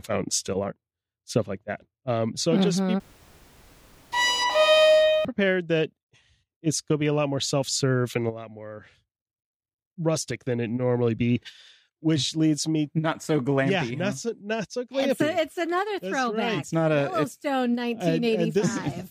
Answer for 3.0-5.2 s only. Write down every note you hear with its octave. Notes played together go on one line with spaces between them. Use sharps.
B5
D#5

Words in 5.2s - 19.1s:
prepared that it's going to be a lot more self-serve and a lot more rustic than it normally be which leads me Not so glampy. yeah not so not so glampy It's, a, it's another That's throwback. right. It's not a- it's- Yellowstone, and this- 1985.